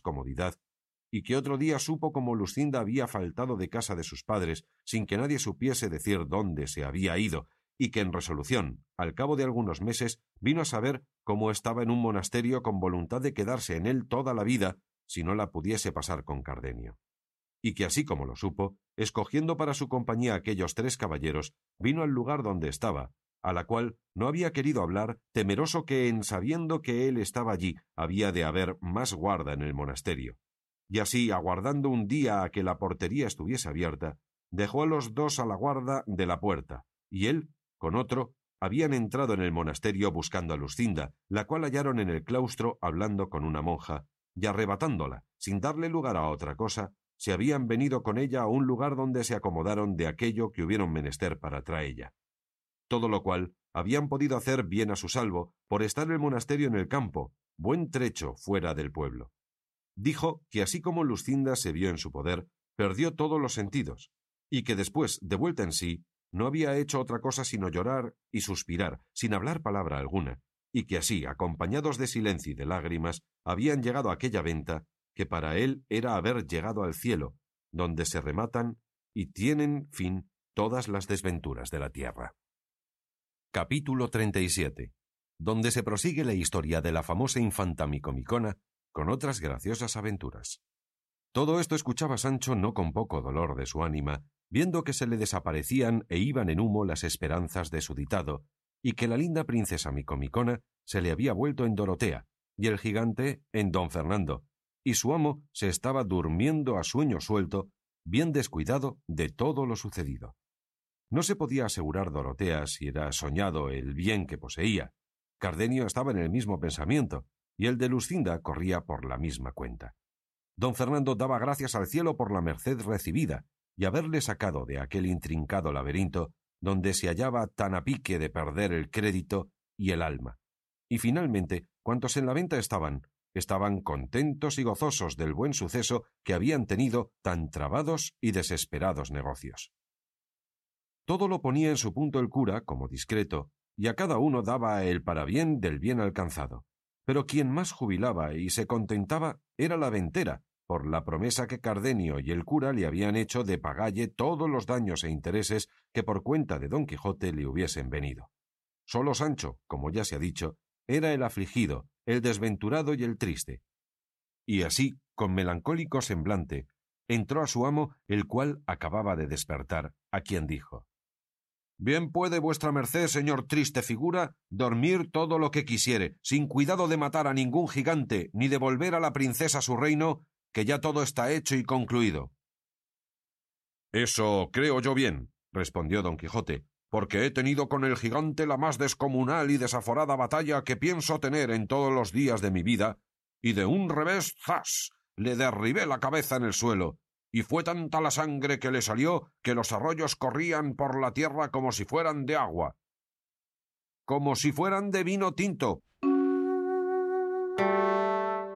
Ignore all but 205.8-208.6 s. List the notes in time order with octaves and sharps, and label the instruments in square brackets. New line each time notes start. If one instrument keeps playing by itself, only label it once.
[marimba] C#4 [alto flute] F#4
[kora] G3 [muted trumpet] A3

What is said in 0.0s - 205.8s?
comodidad, y que otro día supo cómo Lucinda había faltado de casa de sus padres sin que nadie supiese decir dónde se había ido, y que en resolución, al cabo de algunos meses, vino a saber cómo estaba en un monasterio con voluntad de quedarse en él toda la vida si no la pudiese pasar con Cardenio. Y que así como lo supo, escogiendo para su compañía aquellos tres caballeros, vino al lugar donde estaba, a la cual no había querido hablar, temeroso que en sabiendo que él estaba allí había de haber más guarda en el monasterio. Y así, aguardando un día a que la portería estuviese abierta, dejó a los dos a la guarda de la puerta, y él con otro, habían entrado en el monasterio buscando a Lucinda, la cual hallaron en el claustro hablando con una monja, y arrebatándola, sin darle lugar a otra cosa, se habían venido con ella a un lugar donde se acomodaron de aquello que hubieron menester para traella. Todo lo cual habían podido hacer bien a su salvo por estar el monasterio en el campo, buen trecho fuera del pueblo. Dijo que así como Lucinda se vio en su poder, perdió todos los sentidos, y que después, de vuelta en sí, no había hecho otra cosa sino llorar y suspirar, sin hablar palabra alguna, y que así, acompañados de silencio y de lágrimas, habían llegado a aquella venta que para él era haber llegado al cielo, donde se rematan y tienen fin todas las desventuras de la tierra. Capítulo 37 donde se prosigue la historia de la famosa infanta Micomicona con otras graciosas aventuras. Todo esto escuchaba Sancho no con poco dolor de su ánima, viendo que se le desaparecían e iban en humo las esperanzas de su ditado, y que la linda princesa Micomicona se le había vuelto en Dorotea, y el gigante en don Fernando, y su amo se estaba durmiendo a sueño suelto, bien descuidado de todo lo sucedido. No se podía asegurar Dorotea si era soñado el bien que poseía. Cardenio estaba en el mismo pensamiento, y el de Lucinda corría por la misma cuenta. Don Fernando daba gracias al cielo por la merced recibida, y haberle sacado de aquel intrincado laberinto donde se hallaba tan a pique de perder el crédito y el alma. Y finalmente, cuantos en la venta estaban, estaban contentos y gozosos del buen suceso que habían tenido tan trabados y desesperados negocios. Todo lo ponía en su punto el cura como discreto, y a cada uno daba el parabién del bien alcanzado. Pero quien más jubilaba y se contentaba era la ventera, por la promesa que Cardenio y el cura le habían hecho de pagalle todos los daños e intereses que por cuenta de don Quijote le hubiesen venido. Solo Sancho, como ya se ha dicho, era el afligido, el desventurado y el triste. Y así, con melancólico semblante, entró a su amo, el cual acababa de despertar, a quien dijo Bien puede vuestra merced, señor triste figura, dormir todo lo que quisiere, sin cuidado de matar a ningún gigante, ni de volver a la princesa su reino, que ya todo está hecho y concluido. Eso creo yo bien, respondió don Quijote, porque he tenido con el gigante la más descomunal y desaforada batalla que pienso tener en todos los días de mi vida, y de un revés, ¡zas! le derribé la cabeza en el suelo, y fue tanta la sangre que le salió que los arroyos corrían por la tierra como si fueran de agua. Como si fueran de vino tinto,